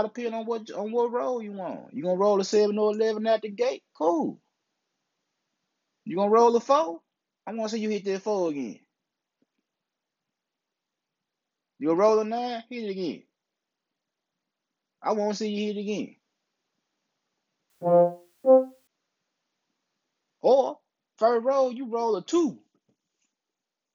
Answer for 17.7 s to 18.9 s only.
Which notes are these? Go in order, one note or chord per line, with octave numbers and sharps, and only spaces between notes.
F3
C4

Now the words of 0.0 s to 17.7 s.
depends on what on what roll you want. You gonna roll a seven or eleven at the gate? Cool. You gonna roll a four? I wanna see you hit that four again. You gonna roll a nine? Hit it again. I won't see you hit again.